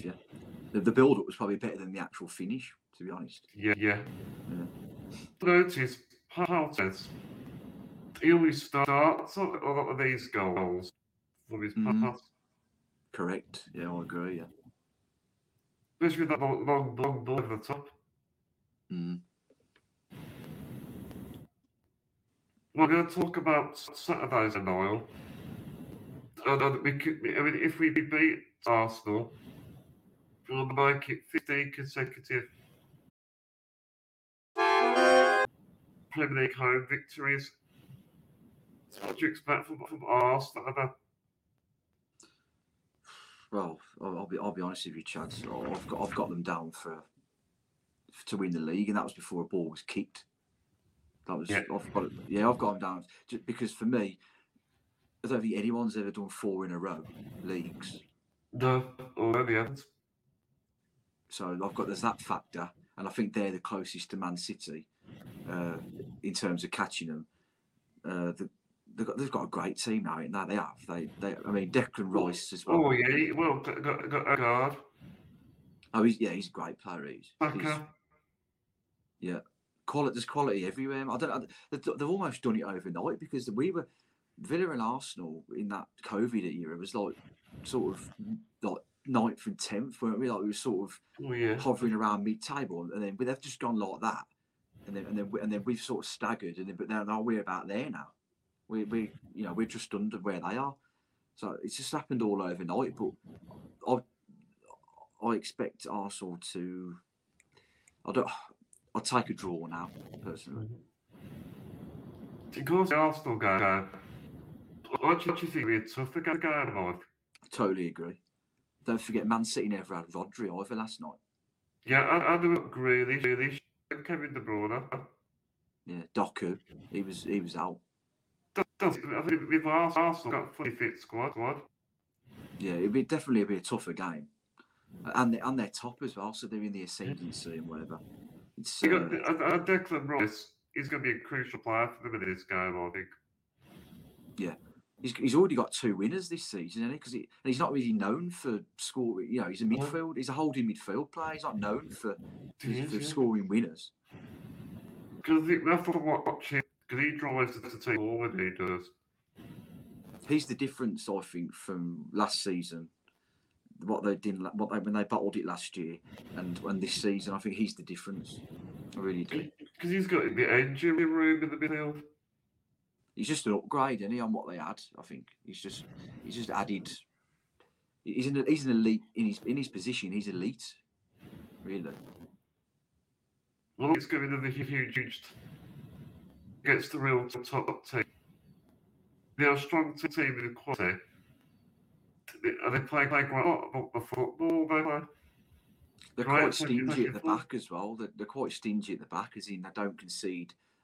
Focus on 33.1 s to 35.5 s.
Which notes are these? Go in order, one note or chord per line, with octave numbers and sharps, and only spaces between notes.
F4 G4 A4 G#5
B3 F4
C4 F4 F#4 D#5 F6 G6
G#4 C5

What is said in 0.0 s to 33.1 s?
Yeah, the, the build up was probably better than the actual finish, to be honest. Yeah, yeah. yeah. Notice Partes, he always starts a lot of these goals for his mm-hmm. pass. Correct. Yeah, I agree. Yeah. Especially that long, long, long ball at the top. Mm. We're going to talk about Saturdays in oil. And we could, I mean, if we beat Arsenal, we'll make it 15 consecutive